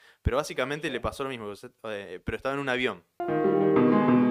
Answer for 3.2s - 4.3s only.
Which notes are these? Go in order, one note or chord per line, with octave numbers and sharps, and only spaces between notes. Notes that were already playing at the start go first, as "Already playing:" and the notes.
Already playing: F4
D#3
G3
D#3
B2
G#3
B2